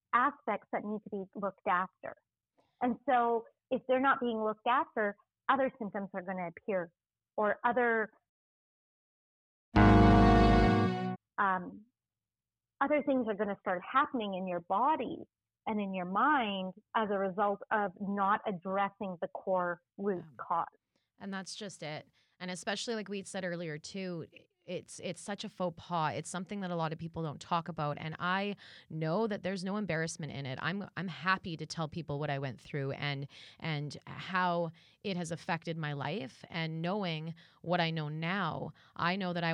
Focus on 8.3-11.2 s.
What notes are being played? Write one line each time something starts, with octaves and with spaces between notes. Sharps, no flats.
G#1 G#2 B2 F#3 A#3 F#4